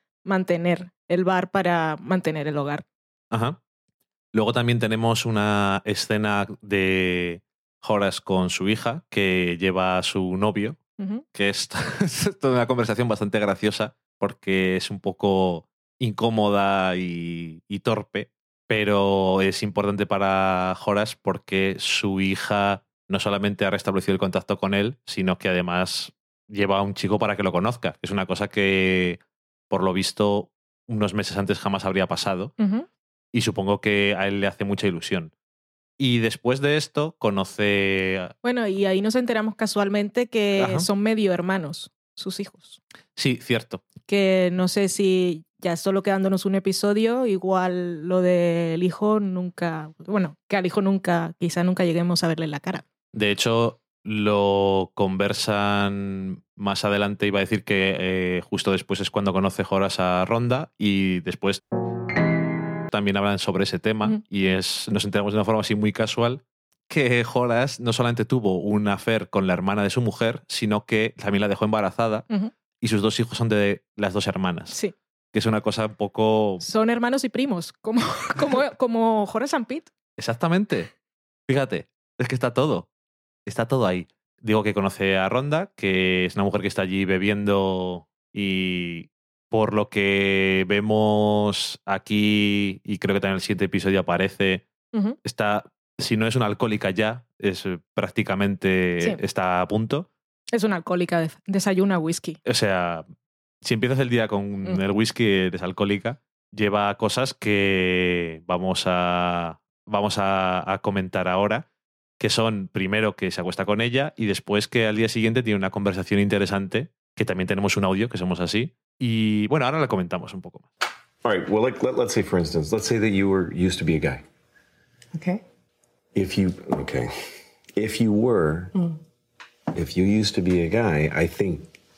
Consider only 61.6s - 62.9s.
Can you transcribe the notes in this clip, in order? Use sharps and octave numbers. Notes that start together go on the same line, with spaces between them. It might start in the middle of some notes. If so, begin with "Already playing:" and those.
A#2 F#3
C7
C3 E3 G#3 B6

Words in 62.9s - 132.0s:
también hablan sobre ese tema. Y es, nos enteramos de una forma así muy casual que Horace no solamente tuvo un affair con la hermana de su mujer, sino que también la dejó embarazada y sus dos hijos son de las dos hermanas. Sí. Que es una cosa un poco... Son hermanos y primos, como, como, como Horace and Pete. Exactamente. Fíjate, es que está todo. Está todo ahí. Digo que conoce a Ronda, que es una mujer que está allí bebiendo y por lo que vemos aquí, y creo que también en el siguiente episodio aparece, está, si no es una alcohólica ya, es eh, prácticamente Sí. está a punto. Es una alcohólica, de- desayuna whisky. O sea, si empiezas el día con Mm. el whisky, eres alcohólica, lleva cosas que vamos a, vamos a, a comentar ahora, que son primero que se acuesta con ella y después que al día siguiente tiene una conversación interesante, que también tenemos un audio, que somos así. Y bueno, ahora la comentamos un poco más. All right. Well, like, let, let's say, for instance, let's say that you were used to be a guy. Okay. If you okay, if you were, mm. if you used to be a guy, I think,